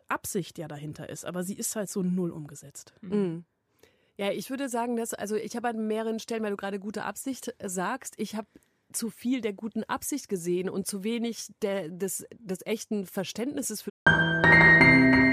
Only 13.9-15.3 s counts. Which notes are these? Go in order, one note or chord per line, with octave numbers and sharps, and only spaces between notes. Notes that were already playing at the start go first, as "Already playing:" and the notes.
E3 G6
E3 A#6
C7
A#6
C3 C7
C7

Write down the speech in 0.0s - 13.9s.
Absicht ja dahinter ist, aber sie ist halt so null umgesetzt. Ja, ich würde sagen, dass, also ich habe an mehreren Stellen, weil du gerade gute Absicht sagst, ich habe zu viel der guten Absicht gesehen und zu wenig der, des, des echten Verständnisses für